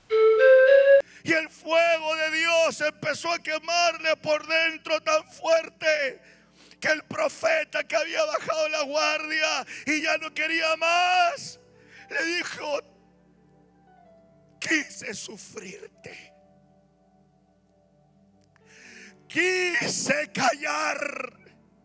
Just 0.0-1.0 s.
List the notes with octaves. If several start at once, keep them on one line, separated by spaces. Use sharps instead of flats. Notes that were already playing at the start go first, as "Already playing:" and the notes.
A4
C5
C#5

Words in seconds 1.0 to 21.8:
Y el fuego de Dios empezó a quemarle por dentro tan fuerte que el profeta que había bajado la guardia y ya no quería más, le dijo, quise sufrirte. Quise callar.